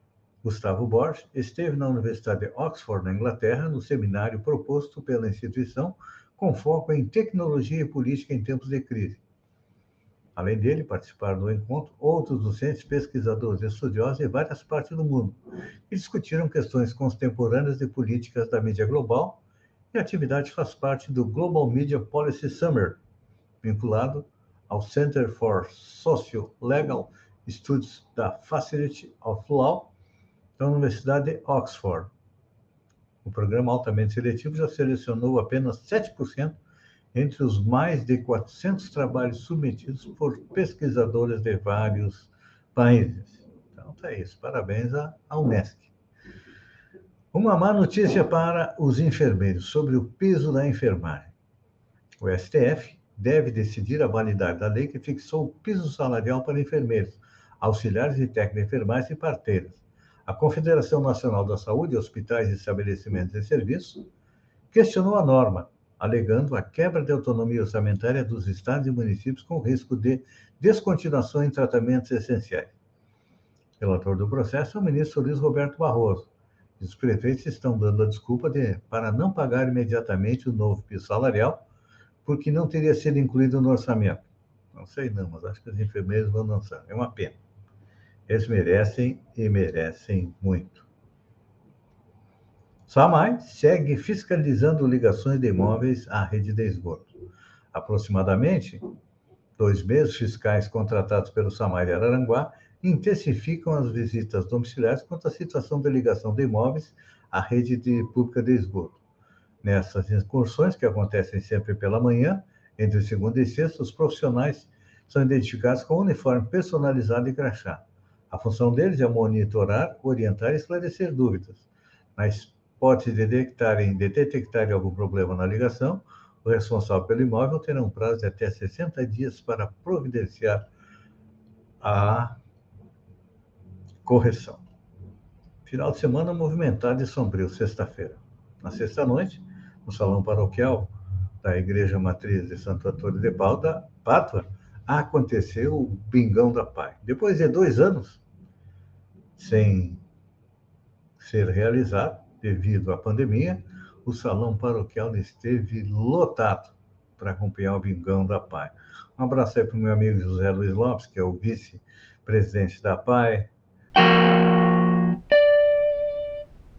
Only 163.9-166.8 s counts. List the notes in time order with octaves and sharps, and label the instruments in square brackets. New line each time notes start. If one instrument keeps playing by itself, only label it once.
[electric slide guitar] F3 A#3 F#4 G5
D5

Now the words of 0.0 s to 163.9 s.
Gustavo Borges, esteve na Universidade de Oxford, na Inglaterra, no seminário proposto pela instituição com foco em tecnologia e política em tempos de crise. Além dele, participaram do encontro outros docentes, pesquisadores e estudiosos de várias partes do mundo, que discutiram questões contemporâneas de políticas da mídia global, e a atividade faz parte do Global Media Policy Summer, vinculado ao Center for Socio-Legal Studies da Faculty of Law da Universidade de Oxford. O programa altamente seletivo já selecionou apenas 7% entre os mais de 400 trabalhos submetidos por pesquisadores de vários países. Então, tá isso. Parabéns à Unesc. Uma má notícia para os enfermeiros sobre o piso da enfermagem. O STF deve decidir a validade da lei que fixou o piso salarial para enfermeiros, auxiliares de técnicos de enfermagem e parteiras a Confederação Nacional da Saúde, Hospitais e Estabelecimentos de Serviço, questionou a norma, alegando a quebra de autonomia orçamentária dos estados e municípios com risco de descontinuação em tratamentos essenciais. Relator do processo é o ministro Luiz Roberto Barroso. Os prefeitos estão dando a desculpa de, para não pagar imediatamente o novo piso salarial, porque não teria sido incluído no orçamento. Não sei não, mas acho que os enfermeiros vão lançar. É uma pena. Eles merecem e merecem muito. SAMAI segue fiscalizando ligações de imóveis à rede de esgoto. Aproximadamente dois meses fiscais contratados pelo SAMAI de Araranguá intensificam as visitas domiciliares quanto à situação de ligação de imóveis à rede de pública de esgoto. Nessas incursões, que acontecem sempre pela manhã, entre segunda e sexta, os profissionais são identificados com uniforme personalizado e crachá. A função deles é monitorar, orientar e esclarecer dúvidas. Na hipótese de detectarem, de detectarem algum problema na ligação, o responsável pelo imóvel terá um prazo de até 60 dias para providenciar a correção. Final de semana movimentado e sombrio, sexta-feira. Na sexta-noite, no salão paroquial da Igreja Matriz de Santo Antônio de Pádua, aconteceu o Bingão da Pai. Depois de dois anos, sem ser realizado devido à pandemia, o salão paroquial esteve lotado para acompanhar o Bingão da PAI. Um abraço aí para o meu amigo José Luiz Lopes, que é o vice-presidente da PAI,